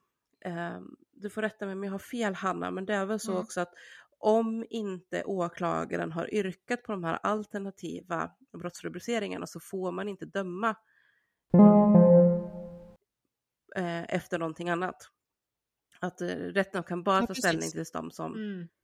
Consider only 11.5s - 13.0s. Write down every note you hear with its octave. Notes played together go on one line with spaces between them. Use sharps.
F3
G#3
F3